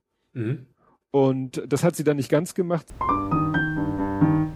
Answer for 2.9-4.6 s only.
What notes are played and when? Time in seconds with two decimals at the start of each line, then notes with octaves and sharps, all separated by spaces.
3.01 C6
3.09 G2 D6
3.31 D#3 D#6
3.54 D#3 G6
3.76 G2
3.98 G2
4.21 D#3